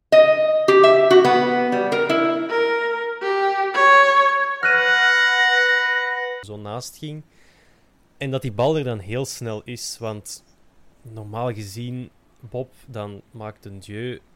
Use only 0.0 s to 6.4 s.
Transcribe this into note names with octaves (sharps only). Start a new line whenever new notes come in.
D#5
G4
E5
F#4
B3
G3
A#4
E4
A#4
G4
C#5
B4 F#5 F6 F#6 A#6 D#7